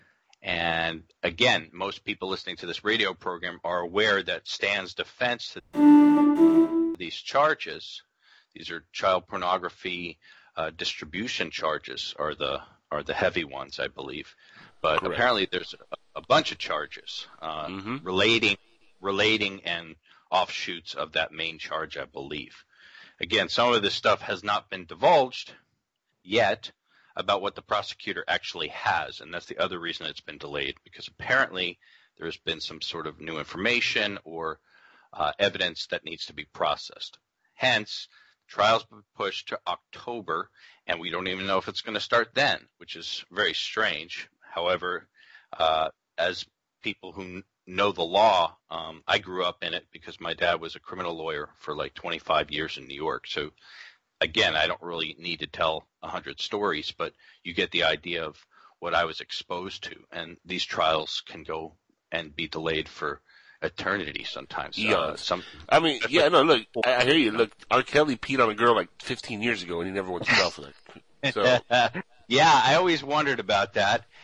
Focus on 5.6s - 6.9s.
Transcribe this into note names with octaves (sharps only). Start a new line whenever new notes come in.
D4
E4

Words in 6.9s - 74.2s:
these charges, these are child pornography uh, distribution charges, are the are the heavy ones, I believe. But Correct. apparently, there's a, a bunch of charges uh, Mm-hmm. relating relating and offshoots of that main charge, I believe. Again, some of this stuff has not been divulged yet about what the prosecutor actually has, and that's the other reason it's been delayed because apparently there's been some sort of new information or uh, evidence that needs to be processed. Hence, trial's pushed to October, and we don't even know if it's going to start then, which is very strange. However, uh, as people who know the law, um, I grew up in it because my dad was a criminal lawyer for like 25 years in New York. So again, I don't really need to tell a hundred stories, but you get the idea of what I was exposed to. And these trials can go and be delayed for eternity sometimes. Uh, Eons. some, I mean, yeah, no, look, I, I hear you. Look, R. Kelly peed on a girl like 15 years ago, and he never went to jail for that. So, yeah, I always wondered about that.